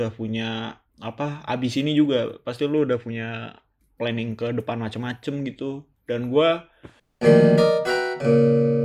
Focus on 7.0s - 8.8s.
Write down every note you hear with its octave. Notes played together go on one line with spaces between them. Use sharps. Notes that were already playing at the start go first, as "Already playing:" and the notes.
D2 A#2 D#3 F3 G3 C6
A#4 D5 D#5
F#4 B4 E5 F#5 G5 A#5
A#2 C#3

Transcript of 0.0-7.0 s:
udah punya apa abis ini juga pasti lu udah punya planning ke depan macem-macem gitu dan gue